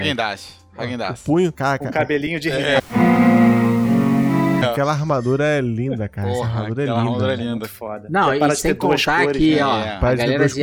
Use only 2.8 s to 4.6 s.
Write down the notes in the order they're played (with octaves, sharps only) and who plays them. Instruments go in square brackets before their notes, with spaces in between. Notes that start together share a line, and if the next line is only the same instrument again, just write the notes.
[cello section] A#2 F3 G#3 B3
A#3
C#3 F#3 A3 A#3
E4